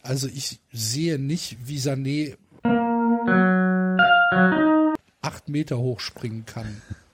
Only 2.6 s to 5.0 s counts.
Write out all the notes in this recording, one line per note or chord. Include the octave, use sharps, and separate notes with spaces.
A#3
F#3
F5
F#3
D#4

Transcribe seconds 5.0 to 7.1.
acht Meter hoch springen kann.